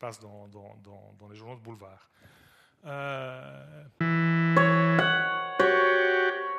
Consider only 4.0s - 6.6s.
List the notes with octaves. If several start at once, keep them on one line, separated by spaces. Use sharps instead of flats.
E3
C#5
F#5
F#4 G4 C#5